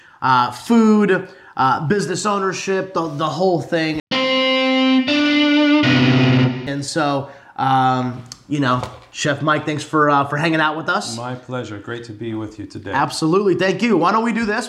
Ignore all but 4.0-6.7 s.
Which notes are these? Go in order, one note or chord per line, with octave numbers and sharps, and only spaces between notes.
C4 C5
D4
C3 B3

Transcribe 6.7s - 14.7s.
And so, um, you know, Chef Mike, thanks for uh, for hanging out with us. My pleasure. Great to be with you today. Absolutely, thank you. Why don't we do this?